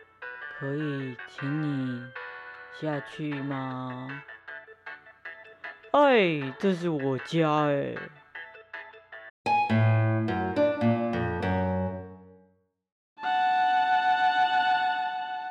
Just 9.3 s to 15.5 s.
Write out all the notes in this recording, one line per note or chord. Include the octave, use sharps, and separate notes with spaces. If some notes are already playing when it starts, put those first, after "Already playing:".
G#5
A2
F#2
D4
A#2
F2
F#2
F#5 A5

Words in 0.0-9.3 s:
可以请你下去吗？哎，这是我家哎。